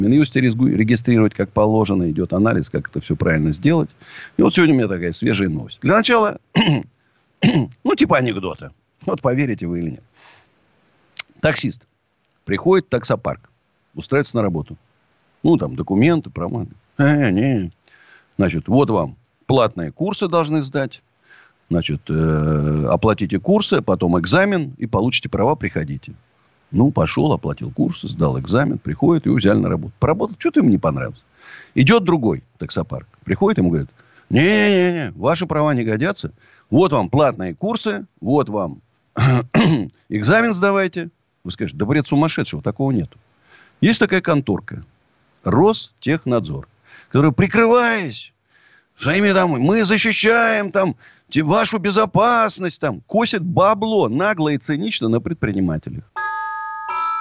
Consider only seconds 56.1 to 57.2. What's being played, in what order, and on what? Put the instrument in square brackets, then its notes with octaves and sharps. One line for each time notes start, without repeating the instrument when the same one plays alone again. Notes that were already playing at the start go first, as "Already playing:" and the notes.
[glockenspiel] A5 D#6 G#6
A#5 B5 E6 D7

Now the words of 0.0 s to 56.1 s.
Минюсте регистрировать, как положено. Идет анализ, как это все правильно сделать. И вот сегодня у меня такая свежая новость. Для начала ну, типа анекдота. Вот поверите вы или нет. Таксист приходит в таксопарк, устраивается на работу. Ну, там, документы, права. Э, не. Значит, вот вам платные курсы должны сдать. Значит, э, оплатите курсы, потом экзамен и получите права, приходите. Ну, пошел, оплатил курсы, сдал экзамен, приходит и взяли на работу. Поработал, что-то ему не понравилось. Идет другой таксопарк. Приходит, ему говорит, не-не-не, ваши права не годятся. Вот вам платные курсы, вот вам экзамен сдавайте. Вы скажете, да бред сумасшедшего, такого нету. Есть такая конторка, Ростехнадзор, которая, прикрываясь своими там, мы защищаем там вашу безопасность, там, косит бабло нагло и цинично на предпринимателях.